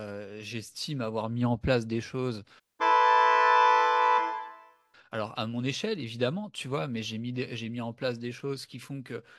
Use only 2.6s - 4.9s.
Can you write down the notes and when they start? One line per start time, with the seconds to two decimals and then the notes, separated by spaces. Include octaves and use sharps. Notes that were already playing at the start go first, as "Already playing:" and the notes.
2.81 E4 A4 B4 A5 C6 D6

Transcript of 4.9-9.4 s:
alors à mon échelle, évidemment, tu vois, mais j'ai mis, mis en place des choses qui font que